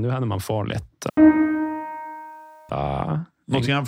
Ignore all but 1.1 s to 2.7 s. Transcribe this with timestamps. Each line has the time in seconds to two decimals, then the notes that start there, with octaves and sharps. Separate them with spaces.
1.17 D#4